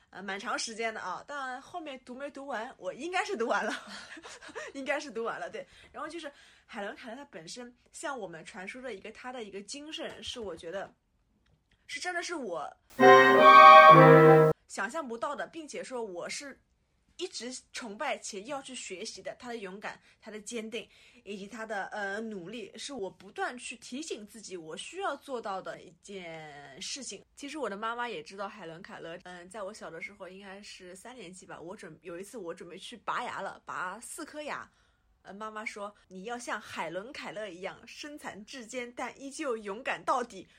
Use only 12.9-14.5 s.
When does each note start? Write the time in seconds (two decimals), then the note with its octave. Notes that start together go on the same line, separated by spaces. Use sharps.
13.02 C3 C5 F#5 A#6
13.41 D#5 G5 C#6 D6
13.94 D#3 C4 E4